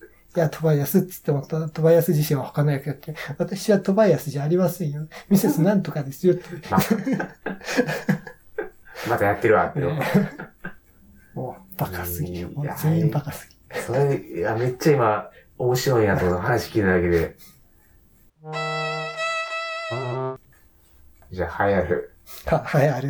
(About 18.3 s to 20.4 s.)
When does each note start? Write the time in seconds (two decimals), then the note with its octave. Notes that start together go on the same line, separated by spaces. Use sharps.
18.38 D#3
18.54 E5
19.17 E5
19.49 E5
19.91 A#2
19.97 C3
20.02 B2
20.13 C3